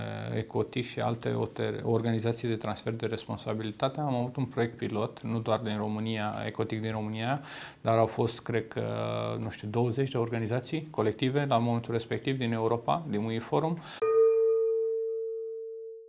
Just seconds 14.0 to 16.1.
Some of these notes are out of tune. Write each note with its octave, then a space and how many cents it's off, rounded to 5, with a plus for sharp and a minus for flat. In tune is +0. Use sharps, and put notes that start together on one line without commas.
A4 +35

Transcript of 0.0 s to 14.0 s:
uh, Ecoti și alte organizații de transfer de responsabilitate, am avut un proiect pilot, nu doar din România, Ecotic din România, dar au fost, cred că, nu știu, 20 de organizații colective la momentul respectiv din Europa, din WeForum,